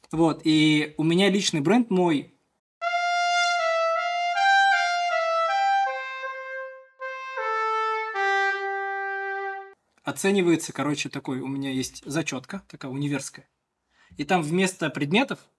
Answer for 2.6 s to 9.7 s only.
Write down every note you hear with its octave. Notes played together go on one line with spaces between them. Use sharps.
F5
E5
F5
G5
F5
E5
G5
C5
C5
C5
A4
G4
G4